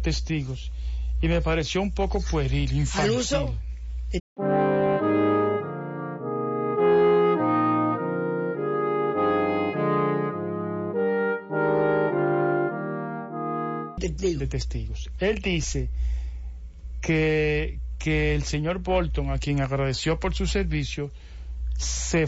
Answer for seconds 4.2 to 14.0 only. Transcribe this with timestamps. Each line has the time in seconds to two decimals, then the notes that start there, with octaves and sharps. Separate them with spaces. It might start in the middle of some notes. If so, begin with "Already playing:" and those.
4.40 D3 G3 C4
5.00 G#2 G3 A#3 D#4 G#4
5.58 D3 F3 A#3
6.17 C3 D#3 A#3 D#4 G#4
6.77 F3 C4 F4 G#4
7.35 A#2 F3 C4 D#4
7.95 D3 F3 C4 D#4 A#4
8.54 D3 G3 A#3 F4 G#4
9.13 G2 F3 C4 D#4 G#4
9.73 D3 F3 G#3
10.31 G#2 F3 G#3
10.91 G3 D4 G4 A#4
11.50 D#3 G#3 D4 G4 A#4
12.10 D3 G3 C4 F4
12.69 D#3 G3 A#3
13.27 D#3 A#3 F4 G#4